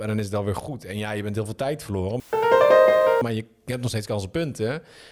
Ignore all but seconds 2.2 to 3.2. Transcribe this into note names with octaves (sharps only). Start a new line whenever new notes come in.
A4
A#4
C5
D5
C5 D#5
C5 D#5
A#4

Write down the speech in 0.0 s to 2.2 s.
En dan is het alweer goed. En ja, je bent heel veel tijd verloren.